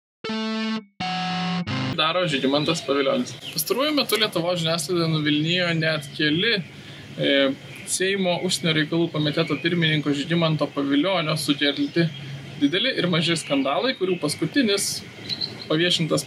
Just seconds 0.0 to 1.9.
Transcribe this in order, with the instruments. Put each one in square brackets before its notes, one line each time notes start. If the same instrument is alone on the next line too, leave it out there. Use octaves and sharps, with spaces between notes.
[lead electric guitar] A3 A4
F3 F#5
G#2 C3